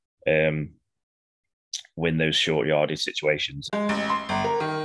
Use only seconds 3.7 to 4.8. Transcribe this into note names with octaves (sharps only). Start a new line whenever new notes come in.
G#3
A1
C6
G1
A#4
D#3